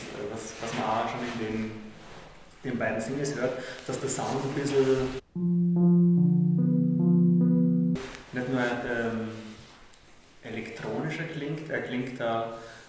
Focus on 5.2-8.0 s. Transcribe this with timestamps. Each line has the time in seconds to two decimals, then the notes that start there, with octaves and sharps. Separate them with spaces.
5.36 F3
5.76 F3
6.17 D3
6.58 B3
7.00 F3
7.41 B3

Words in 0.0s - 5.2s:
was, was man auch schon in den, den beiden Singles hört, dass der Sound ein bisschen